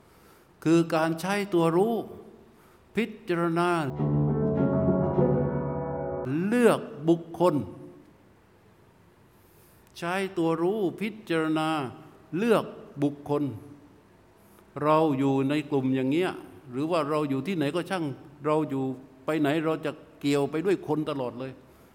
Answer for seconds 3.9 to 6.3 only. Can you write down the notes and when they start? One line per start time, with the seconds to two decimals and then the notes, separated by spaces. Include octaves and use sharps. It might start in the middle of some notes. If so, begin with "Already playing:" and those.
Already playing: D2
3.99 D3 A3
4.14 D2
4.28 D3 A3
4.42 F#2
4.57 C#3 F#3 C#4
4.73 F#2
4.88 C#3 F#3 C#4
5.02 D2
5.16 C#3 F#3 B3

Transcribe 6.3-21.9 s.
เลือกบุคคลใช้ตัวรู้พิจารณาเลือกบุคคลเราอยู่ในกลุ่มอย่างเงี้ยหรือว่าเราอยู่ที่ไหนก็ช่างเราอยู่ไปไหนเราจะเกี่ยวไปด้วยคนตลอดเลย